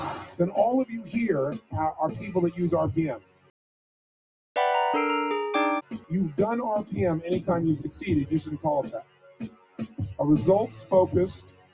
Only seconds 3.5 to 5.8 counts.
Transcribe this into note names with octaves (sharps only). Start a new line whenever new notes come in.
B4 D5 E5 F#5 G5 B5
A#5
D4 A4 A#4 E6 C7 D7
A#5
G#4
D4 D#4 D5 G5 D6 D7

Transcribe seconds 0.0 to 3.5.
Then all of you here are people that use RPM.